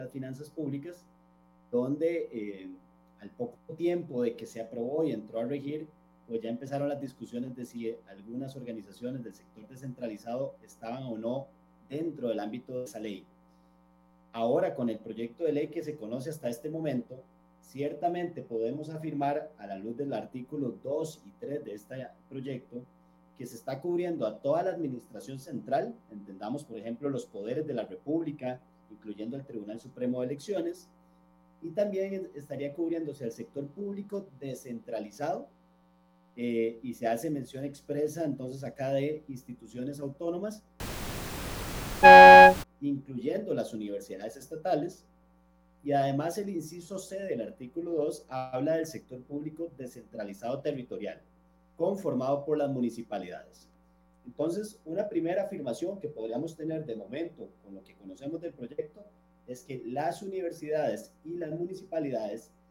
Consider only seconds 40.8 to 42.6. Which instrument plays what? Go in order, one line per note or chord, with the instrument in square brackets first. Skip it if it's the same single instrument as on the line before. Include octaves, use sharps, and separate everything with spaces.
[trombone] F#3 [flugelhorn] G#5